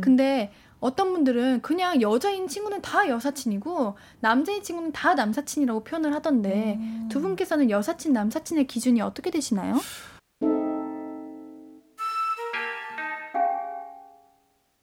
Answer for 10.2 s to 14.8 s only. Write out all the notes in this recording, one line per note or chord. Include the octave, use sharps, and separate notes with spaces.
C4 D#4 A4 E5
E6
A#4
A#3 G4 G#5 A5
D#4
C#4 G4 G#4 F5 G5 G#5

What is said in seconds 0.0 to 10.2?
근데 어떤 분들은 그냥 여자인 친구는 다 여사친이고 남자인 친구는 다 남사친이라고 표현을 하던데 음. 두 분께서는 여사친, 남사친의 기준이 어떻게 되시나요?